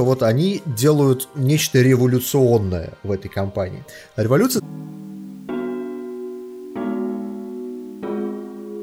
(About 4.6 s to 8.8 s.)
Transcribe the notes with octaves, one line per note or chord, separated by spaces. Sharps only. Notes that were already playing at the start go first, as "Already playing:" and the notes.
Already playing: D#3 G3 C4 D#4
B3 D4 F#4
G#3 B3 D#4 F#4
G#3 C4 F4 G#4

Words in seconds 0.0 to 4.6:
вот они делают нечто революционное в этой компании. революция